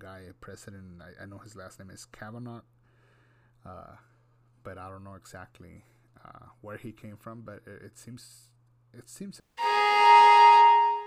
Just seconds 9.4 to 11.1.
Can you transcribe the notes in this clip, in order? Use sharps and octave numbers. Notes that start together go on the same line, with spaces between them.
G#4 A#5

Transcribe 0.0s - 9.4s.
guy, president. I, I know his last name is Kavanaugh, uh, but I don't know exactly uh, where he came from. But it, it, seems it seems